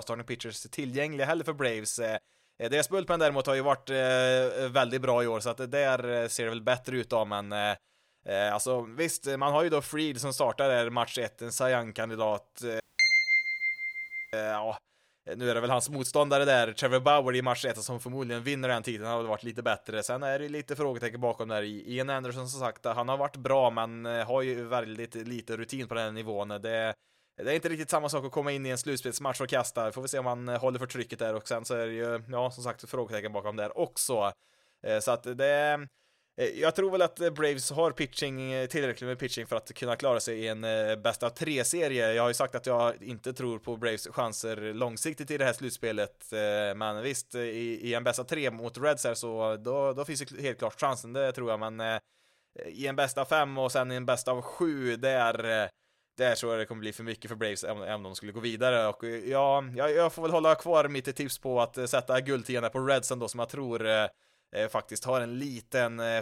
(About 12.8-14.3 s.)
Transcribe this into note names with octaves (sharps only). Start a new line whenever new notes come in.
C7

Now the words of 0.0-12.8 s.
starting pitchers tillgängliga heller för Braves. Deras bullpen däremot har ju varit väldigt bra i år, så att det där ser det väl bättre ut då, men alltså visst, man har ju då Freed som startar där match 1, en Sayang-kandidat,